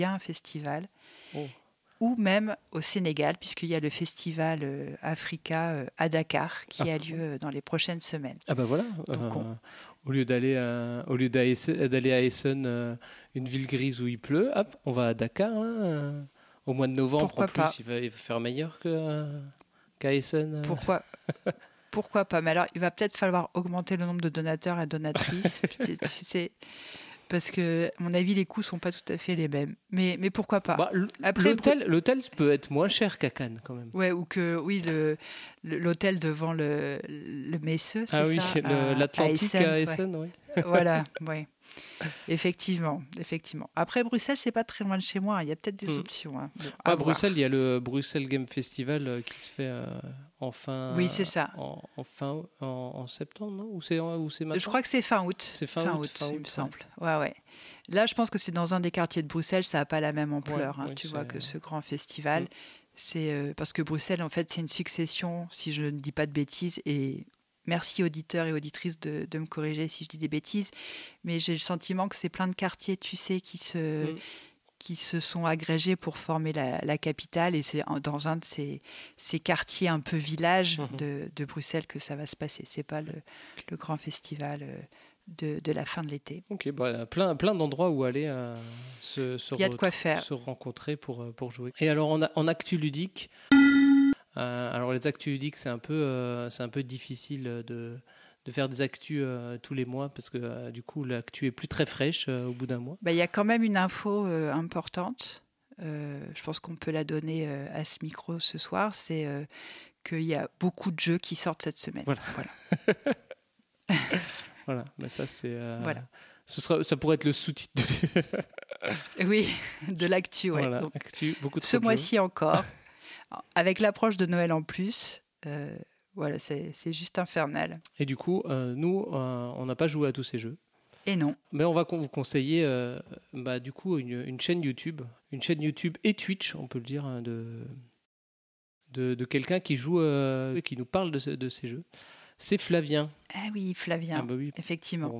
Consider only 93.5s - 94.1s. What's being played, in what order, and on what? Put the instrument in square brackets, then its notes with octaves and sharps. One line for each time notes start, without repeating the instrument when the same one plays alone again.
[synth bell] C#4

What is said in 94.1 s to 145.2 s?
alors les actus ludiques c'est un peu euh, c'est un peu difficile de de faire des actus euh, tous les mois parce que euh, du coup l'actu est plus très fraîche euh, au bout d'un mois. Bah, Il y a quand même une info euh, importante. Euh, je pense qu'on peut la donner euh, à ce micro ce soir. C'est euh, qu'il y a beaucoup de jeux qui sortent cette semaine. Voilà. Voilà, mais ça c'est euh, Voilà. Ce sera, ça pourrait être le sous-titre de Oui, de l'actu. Ouais. voilà, Donc, actu, beaucoup de ce mois-ci encore, avec l'approche de Noël en plus, euh, voilà, c'est juste infernal. Et du coup, euh, nous, euh, on n'a pas joué à tous ces jeux. Et non. Mais on va con- vous conseiller, bah, du coup, une, une chaîne YouTube, une chaîne YouTube et Twitch, on peut le dire, hein, de, de, de quelqu'un qui joue, qui nous parle de, ce- de ces jeux. C'est Flavien. Ah oui, Flavien, Ah bah oui. effectivement.